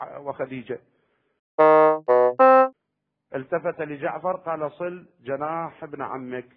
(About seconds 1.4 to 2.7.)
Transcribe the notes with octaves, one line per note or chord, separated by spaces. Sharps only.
D#3
B2
C4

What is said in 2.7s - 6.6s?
التفت لجعفر قال صل جناح ابن عمك.